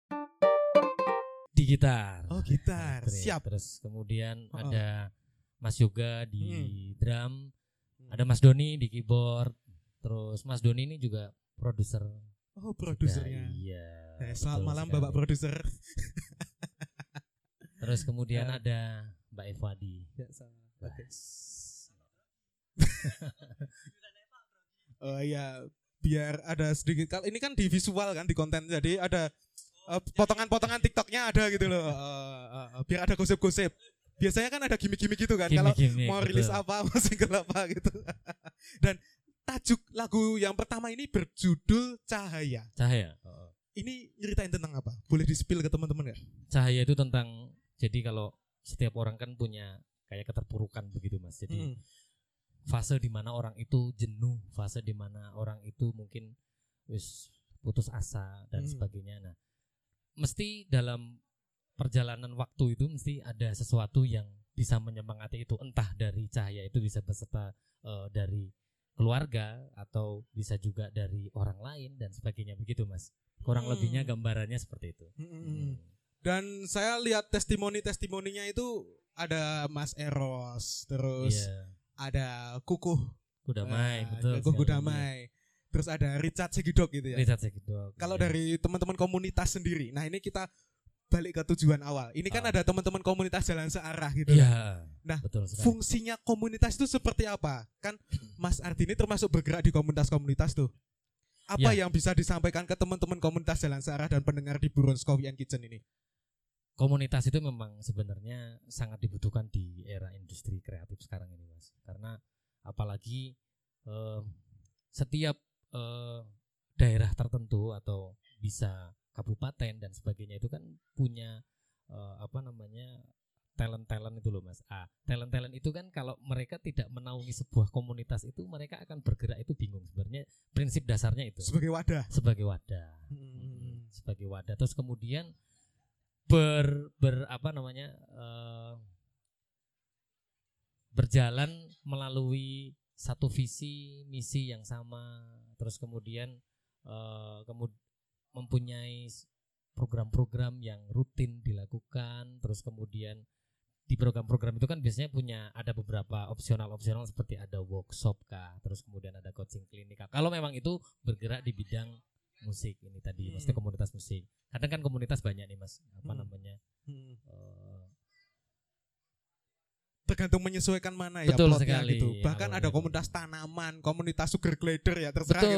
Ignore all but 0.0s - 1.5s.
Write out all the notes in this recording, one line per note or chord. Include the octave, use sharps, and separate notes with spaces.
D4
G4 A#4 D5
D4 D5
C5
C5
G4 A#4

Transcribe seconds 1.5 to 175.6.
di gitar Oh, gitar. Elektrik. Siap. terus kemudian Oh. ada Mas Yoga di Hmm. drum Hmm. ada Mas Doni di keyboard terus Mas Doni ini juga produser Oh, produsernya. iya Eh, selamat malam sekali. Bapak produser. terus kemudian Ya. ada Mbak Eva di Ya, Oke. bass. Oh iya, biar ada sedikit kalau ini kan di visual kan di konten jadi ada eh, potongan-potongan TikToknya ada gitu loh. Eh, eh, biar ada gosip-gosip. Biasanya kan ada gimmick-gimmick gitu kan kalau mau rilis betul. apa, mau single apa gitu. Dan tajuk lagu yang pertama ini berjudul Cahaya. Cahaya. Oh. Ini nyeritain tentang apa? Boleh di-spill ke teman-teman ya? Cahaya itu tentang jadi kalau setiap orang kan punya kayak keterpurukan begitu Mas. Jadi Mm. fase di mana orang itu jenuh, fase di mana orang itu mungkin wis putus asa dan Hmm. sebagainya. Nah, mesti dalam perjalanan waktu itu mesti ada sesuatu yang bisa menyemangati itu, entah dari cahaya itu bisa beserta eh, dari keluarga atau bisa juga dari orang lain dan sebagainya begitu, Mas. Kurang Hmm. lebihnya gambarannya seperti itu. Mm, mm, mm. Hmm. Dan saya lihat testimoni-testimoninya itu ada Mas Eros, terus Iya. ada Kukuh Kudamai, Ah, betul. Kukuh sekali. Damai. Terus ada Richard Segidok gitu ya. Richard Segidok, Kalau iya. dari teman-teman komunitas sendiri, nah ini kita balik ke tujuan awal. Ini kan Ah. ada teman-teman komunitas jalan searah gitu. Iya. Nah, betul sekali. Fungsinya komunitas itu seperti apa? Kan Mas Ardi ini termasuk bergerak di komunitas-komunitas tuh. Apa Ya. yang bisa disampaikan ke teman-teman komunitas jalan searah dan pendengar di Burons Coffee and Kitchen ini? Komunitas itu memang sebenarnya sangat dibutuhkan di era industri kreatif sekarang ini mas. Karena apalagi eh, setiap eh, daerah tertentu atau bisa kabupaten dan sebagainya itu kan punya eh, apa namanya talent talent itu loh mas. Ah talent talent itu kan kalau mereka tidak menaungi sebuah komunitas itu mereka akan bergerak itu bingung. Sebenarnya prinsip dasarnya itu. Sebagai wadah. sebagai wadah. Hmm. sebagai wadah. Terus kemudian ber ber apa namanya eh, berjalan melalui satu visi misi yang sama. Terus kemudian eh, kemud mempunyai program-program yang rutin dilakukan. Terus kemudian di program-program itu kan biasanya punya ada beberapa opsional-opsional seperti ada workshop kah terus kemudian ada coaching klinik kah. Kalau memang itu bergerak di bidang musik ini tadi maksudnya Hmm. komunitas musik kadang kan komunitas banyak nih mas apa Hmm. namanya Hmm. eh, tergantung menyesuaikan mana ya Betul plotnya sekali, gitu. Bahkan awalnya ada itu. komunitas tanaman, komunitas sugar glider ya terserah gitu. ya.